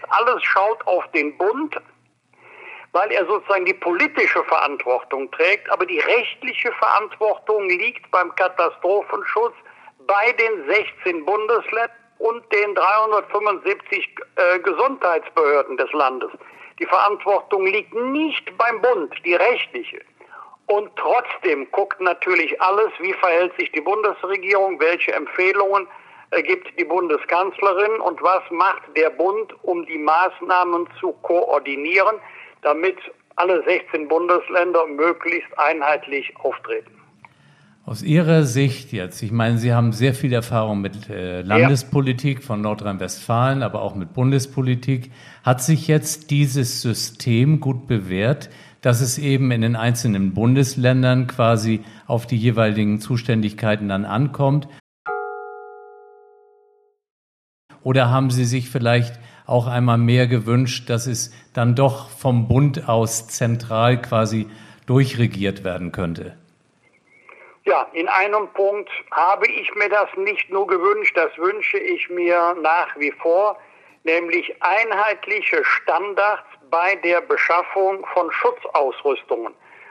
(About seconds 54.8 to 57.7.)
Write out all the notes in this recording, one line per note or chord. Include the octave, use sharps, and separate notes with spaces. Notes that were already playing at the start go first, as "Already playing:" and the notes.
G#4 A#4 F#5 G#5 D#6 F6